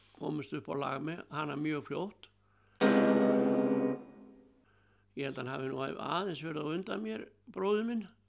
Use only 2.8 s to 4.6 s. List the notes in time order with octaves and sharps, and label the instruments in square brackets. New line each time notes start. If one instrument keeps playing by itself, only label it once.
[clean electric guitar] C#2 C3 G#3 B3